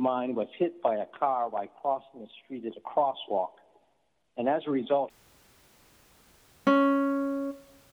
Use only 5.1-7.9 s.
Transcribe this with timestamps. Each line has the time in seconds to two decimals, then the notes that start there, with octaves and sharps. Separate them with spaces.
6.67 C#4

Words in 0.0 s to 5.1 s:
mine was hit by a car while crossing the street at a crosswalk. And as a result,